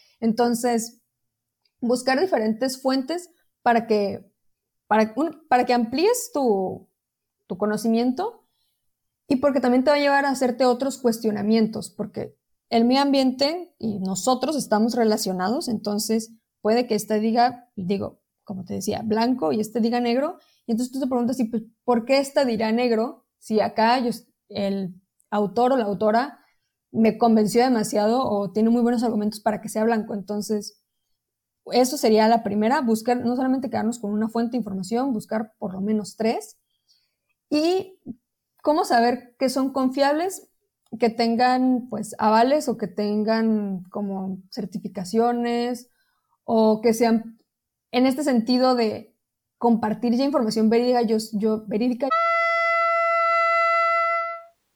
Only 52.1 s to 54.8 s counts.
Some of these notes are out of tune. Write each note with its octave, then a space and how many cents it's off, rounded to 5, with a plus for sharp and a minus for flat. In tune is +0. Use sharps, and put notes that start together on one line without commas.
E5 +35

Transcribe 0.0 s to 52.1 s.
Entonces, buscar diferentes fuentes para que, para, que amplíes tu, tu conocimiento y porque también te va a llevar a hacerte otros cuestionamientos, porque el medio ambiente y nosotros estamos relacionados, entonces puede que este diga, digo, como te decía, blanco y este diga negro, y entonces tú te preguntas, pues, ¿por qué esta dirá negro si acá el autor o la autora me convenció demasiado o tiene muy buenos argumentos para que sea blanco. Entonces, eso sería la primera, buscar, no solamente quedarnos con una fuente de información, buscar por lo menos tres. Y cómo saber que son confiables, que tengan pues avales o que tengan como certificaciones o que sean en este sentido de compartir ya información verídica, yo, verídica,